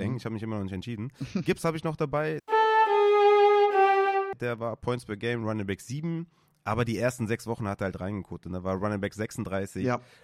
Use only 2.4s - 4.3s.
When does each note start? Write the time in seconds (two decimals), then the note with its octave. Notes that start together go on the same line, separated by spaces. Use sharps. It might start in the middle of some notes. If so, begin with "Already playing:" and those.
2.50 A4
2.90 G#4
3.73 G4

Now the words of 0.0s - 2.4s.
eng. Ich habe mich immer noch nicht entschieden. Gibbs habe ich noch dabei.